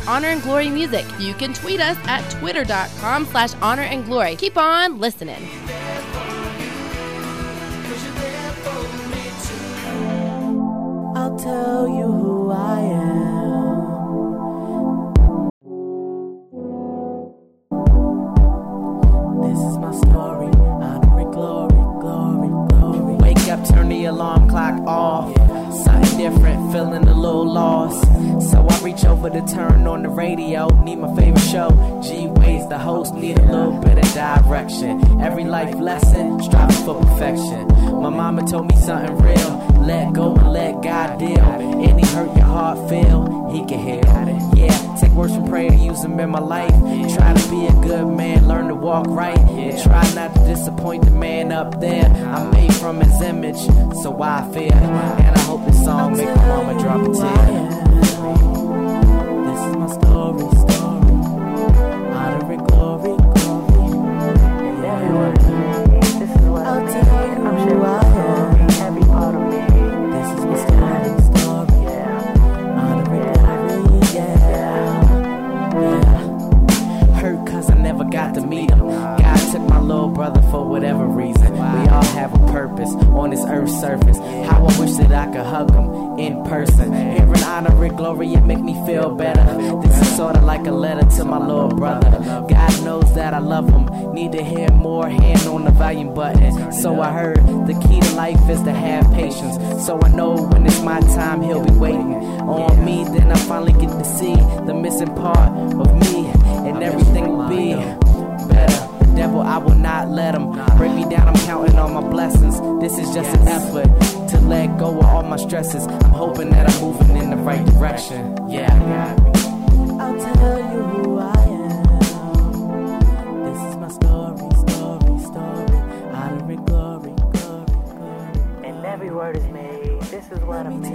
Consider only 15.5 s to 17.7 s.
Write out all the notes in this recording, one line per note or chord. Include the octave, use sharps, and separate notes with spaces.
C#3 F#3 C#4 F#4
F#2 F3 G#3 B3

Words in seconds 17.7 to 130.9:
This is my story. Honor and glory, glory, glory. Wake up, turn the alarm clock off. Something different, feeling a little lost. So I reach over to turn on the radio. Need my favorite show. G Ways, the host, need a little bit of direction. Every life lesson, striving for perfection. My mama told me something real. Let go and let God deal. Any hurt your heart feel, He can heal. Yeah, take words from prayer, use them in my life. Try to be a good man, learn to walk right. And try not to disappoint the man up there. I'm made from His image, so I fear. And I hope this song make my mama drop a tear. This is my story, have a purpose on this earth's surface. How I wish that I could hug him in person. Hearing honor and glory, it make me feel better. This is sorta like a letter to my little brother. God knows that I love him. Need to hear more, hand on the volume button. So I heard the key to life is to have patience. So I know when it's my time, he'll be waiting on me. Then I finally get to see the missing part of me, and everything will be better. The devil, I will not let him bring me down. I'm counting on my blessings. This is just an effort to let go of all my stresses. I'm hoping that I'm moving in the right direction. Yeah. I'll tell you who I am. This is my story, story, story. Honor and glory, glory, glory. And every word is made. This is what I mean.